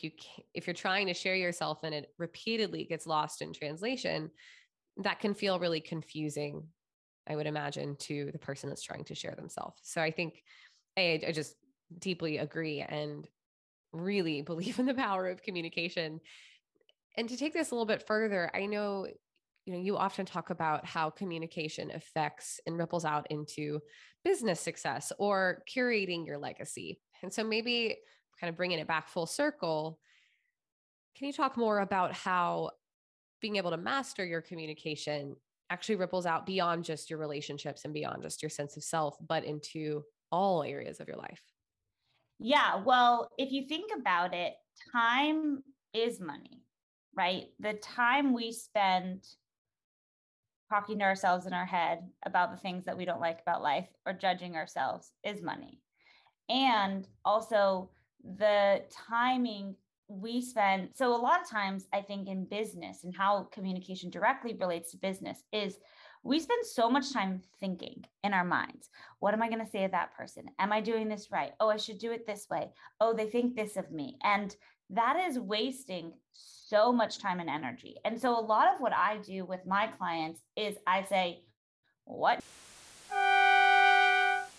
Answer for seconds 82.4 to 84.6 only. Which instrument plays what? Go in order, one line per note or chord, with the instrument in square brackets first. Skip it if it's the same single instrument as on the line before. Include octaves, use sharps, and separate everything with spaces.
[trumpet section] G4 F#5 G5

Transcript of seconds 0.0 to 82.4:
you if you're trying to share yourself and it repeatedly gets lost in translation, that can feel really confusing. I would imagine to the person that's trying to share themselves. So I think I, I just deeply agree and really believe in the power of communication. And to take this a little bit further, I know you know you often talk about how communication affects and ripples out into business success or curating your legacy. And so maybe kind of bringing it back full circle, can you talk more about how being able to master your communication actually ripples out beyond just your relationships and beyond just your sense of self, but into all areas of your life? Yeah. Well, if you think about it, time is money, right? The time we spend talking to ourselves in our head about the things that we don't like about life or judging ourselves is money. And also the timing we spend. So, a lot of times, I think in business and how communication directly relates to business is we spend so much time thinking in our minds. What am i going to say to that person? Am i doing this right? Oh i should do it this way. Oh they think this of me. And that is wasting so much time and energy. And so a lot of what i do with my clients is i say what